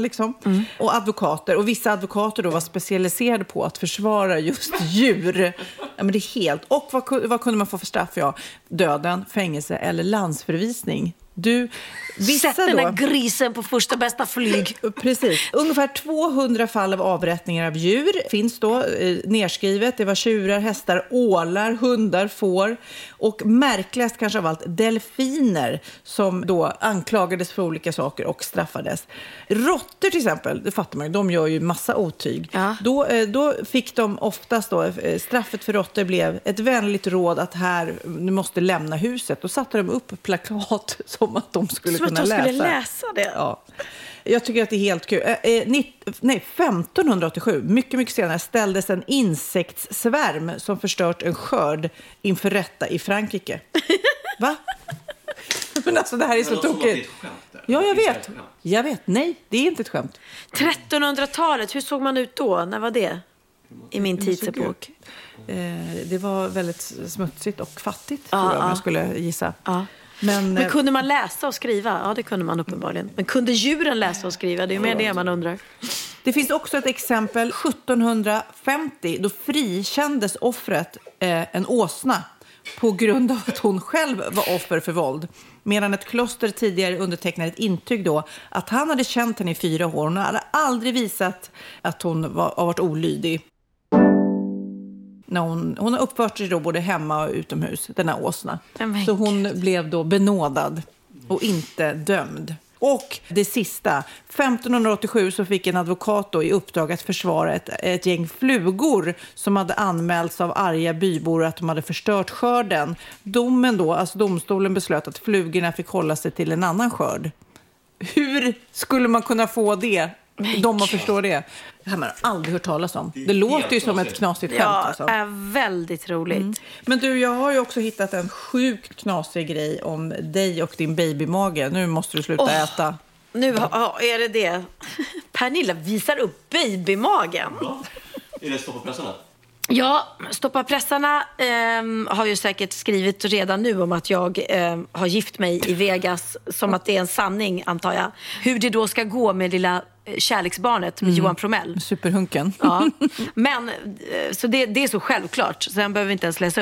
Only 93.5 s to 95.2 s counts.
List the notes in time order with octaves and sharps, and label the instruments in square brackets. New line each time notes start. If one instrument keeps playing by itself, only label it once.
[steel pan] G3 A3 B3 D4 A4